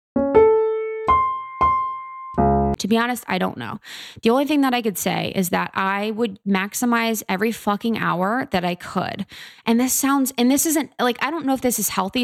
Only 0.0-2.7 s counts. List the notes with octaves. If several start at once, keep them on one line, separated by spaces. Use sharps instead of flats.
C#4
A4
C6
C6
C#2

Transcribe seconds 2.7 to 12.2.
To be honest, I don't know. The only thing that I could say is that I would maximize every fucking hour that I could. And this sounds, and this isn't like, I don't know if this is healthy.